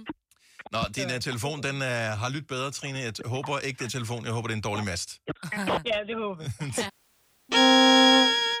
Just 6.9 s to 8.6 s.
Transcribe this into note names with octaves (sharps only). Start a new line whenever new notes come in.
C4 A#4 G#6